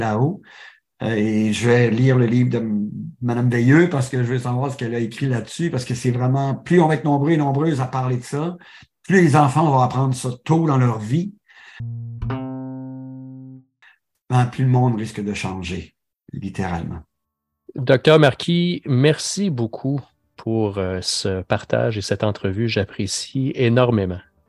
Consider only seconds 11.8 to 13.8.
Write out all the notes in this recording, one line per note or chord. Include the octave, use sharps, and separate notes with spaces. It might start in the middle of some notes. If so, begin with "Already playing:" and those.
Already playing: A#2
A#2
C3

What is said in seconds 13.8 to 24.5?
ben, plus le monde risque de changer, littéralement. Docteur Marquis, merci beaucoup pour euh, ce partage et cette entrevue. J'apprécie énormément.